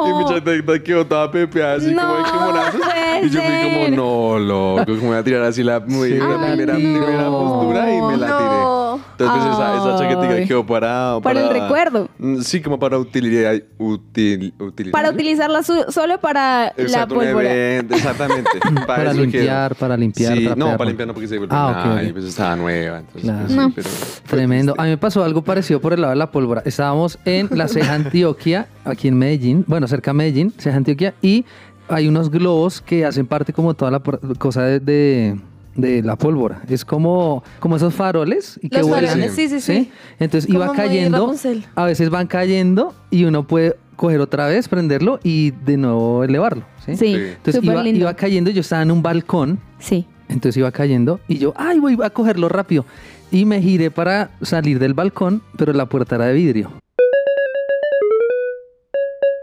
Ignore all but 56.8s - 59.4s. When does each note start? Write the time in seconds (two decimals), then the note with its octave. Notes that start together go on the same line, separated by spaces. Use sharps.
56.99 B4
57.13 C#5
57.27 C#5
57.37 C#5
57.46 C5
57.55 C#5
57.69 C#5
57.83 D5
57.92 C#5
58.02 G#4
58.11 A4
58.20 A#4
58.30 B4
58.94 C#5
59.22 C#5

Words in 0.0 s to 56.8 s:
Y mi chaqueta quedó toda pepeada así como de No, quemonazos. puede Y yo fui como, no, loco, como voy a tirar así la, muy- Sí. la Ay, primera, no. primera postura y me la tiré. No. Entonces pues, esa, esa chaquetica quedó para, Para el recuerdo. Mm, Sí, como para utilidad. Util, utilidad. Para utilizarla su- solo para la Exacto, pólvora. evento, exactamente. Para eso limpiar, para limpiar, Sí, no, para ¿no? limpiar no porque se vuelve Ah, nada ok, ok. y pues estaba nueva. Entonces, Claro. pues, sí, No. pero fue Tremendo. triste. A mí me pasó algo parecido por el lado de la pólvora. Estábamos en la Ceja Antioquia, aquí en Medellín, bueno, cerca de Medellín, Ceja Antioquia, y hay unos globos que hacen parte como toda la cosa de, de- de la pólvora. Es como, como esos faroles y que Los vuelan. faroles, sí, sí, sí. Entonces Como iba cayendo, a veces van cayendo y uno puede coger otra vez, prenderlo y de nuevo elevarlo. Sí. Sí, Entonces iba, iba cayendo, yo estaba en un balcón Sí. entonces iba cayendo y yo, ay, voy a cogerlo rápido. Y me giré para salir del balcón, pero la puerta era de vidrio.